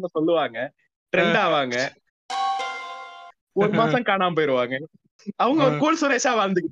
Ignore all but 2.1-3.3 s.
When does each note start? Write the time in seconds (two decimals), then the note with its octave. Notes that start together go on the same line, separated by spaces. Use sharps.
2.30 F#5 G5 C6 C#6
2.59 C5 F5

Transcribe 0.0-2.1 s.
ஒண்ணு சொல்லுவாங்க. ட்ரெண்ட் ஆவாங்க.